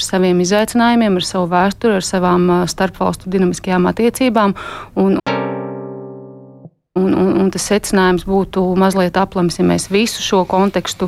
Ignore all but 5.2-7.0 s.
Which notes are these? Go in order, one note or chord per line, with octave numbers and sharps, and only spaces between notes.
C3 G3 C#4 A4 A#4